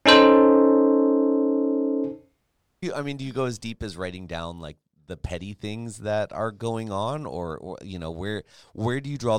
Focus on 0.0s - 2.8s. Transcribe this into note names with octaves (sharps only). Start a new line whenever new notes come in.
C#4 D#4 A4 C5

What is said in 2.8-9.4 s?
you? I mean, do you go as deep as writing down like the petty things that are going on, or, or you know, where where do you draw